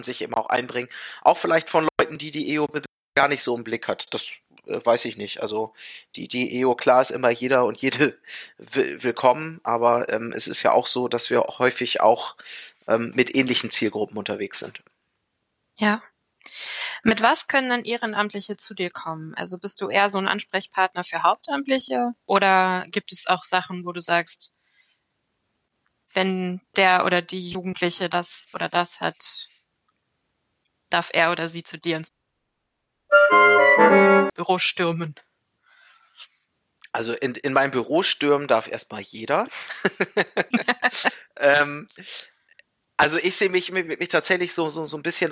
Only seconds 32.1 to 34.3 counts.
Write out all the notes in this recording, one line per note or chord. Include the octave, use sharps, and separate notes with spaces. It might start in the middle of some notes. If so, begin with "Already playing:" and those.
D5 F6
G#2 G#4 F5 C6
C#5 D5 B5
E3 G#3 A#3 D4 A4
G3 C#4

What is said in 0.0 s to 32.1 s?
sich eben auch einbringen. Auch vielleicht von Leuten, die die EO gar nicht so im Blick hat. Das äh, weiß ich nicht. Also die, die EO, klar ist immer jeder und jede willkommen, aber ähm, es ist ja auch so, dass wir häufig auch ähm, mit ähnlichen Zielgruppen unterwegs sind. Ja. Mit was können dann Ehrenamtliche zu dir kommen? Also bist du eher so ein Ansprechpartner für Hauptamtliche oder gibt es auch Sachen, wo du sagst, wenn der oder die Jugendliche das oder das hat, darf er oder sie zu dir ins